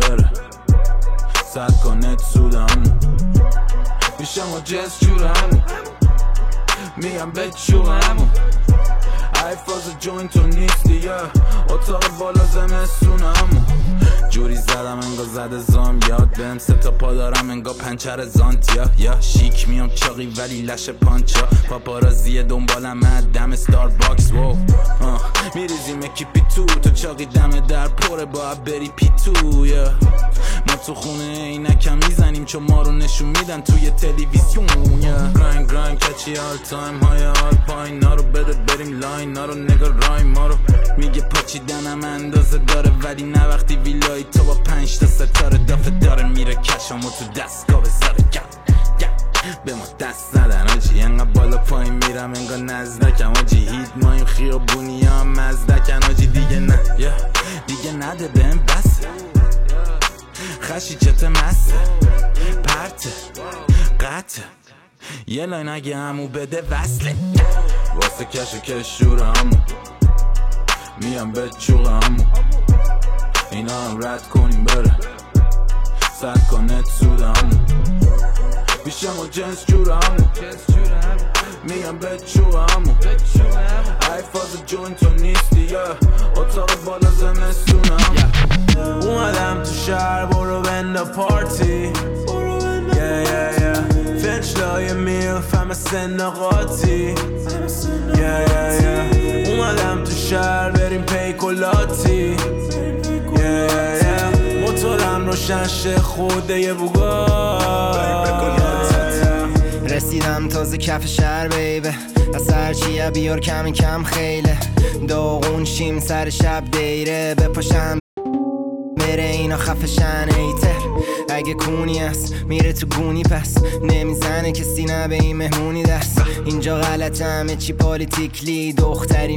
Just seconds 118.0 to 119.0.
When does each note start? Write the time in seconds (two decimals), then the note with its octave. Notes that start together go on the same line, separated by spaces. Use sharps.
118.17 G4
118.25 C4
118.34 C#4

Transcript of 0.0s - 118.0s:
بره صد کنت سود همو میشم و جس جور همو میم به چوغ همو فاز جوین تو نیستی یا اتاق بالا زمستونم. جوری زدم انگا زده زام یاد بهم. سه تا پا دارم انگا پنچر زانتیا. یا شیک میام چاقی ولی لش پانچا. پاپارازی دنبالم دم ستار باکس وو. میریزیم اکیپی تو تو چاقی دم در پره باید بری پی تو یا ما تو خونه اینکم می‌زنیم چون ما رو نشون میدن توی تلویزیون یا گراین گراین کچی آل تایم های آل پایین نارو بده بریم لاین نارو نگا رایم ما رو. میگه پاچیدنم اندازه داره ولی نه وقتی ویلای تو با پنج تا ستاره دافه داره میره کشامو تو دستگاه گم گم به ما دست ندن آجی. انقدر بالا پایین میرم انگار نزدکم آجی. هیت مایم خیابونی هم مزدکن آجی. دیگه نه دیگه نده بهم بسه خشی چت مسته پرته قطه یه لاین اگه همو بده وصله. واسه کش و کش میام به چوغم. اینا هم رد کنیم بره. صد کنت سودم. بیشم و جنس جورم. میام به چوغم. ای فاز جون تو نیستی اتاق بالا زمستونم. اومدم تو شهر برو بندا پارتی. Yeah, yeah, yeah. میلف همه سن قاطی yeah, yeah, yeah. اومدم تو شهر بریم پیکولاتی yeah, yeah, yeah. موتورم روشن شه خوده یه بوگا رسیدم تازه کف شهر بیبه از هرچی بیار کم کم خیله. داغون شیم سر شب دیره. بپاشم